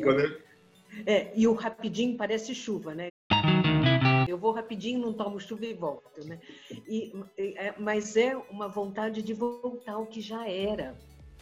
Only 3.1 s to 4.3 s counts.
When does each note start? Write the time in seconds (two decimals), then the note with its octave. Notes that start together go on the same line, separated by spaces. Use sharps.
3.31 G#2 A#5
3.44 D#3 F#3
3.64 D2 D#3
3.83 C3 E4
4.01 C3 G4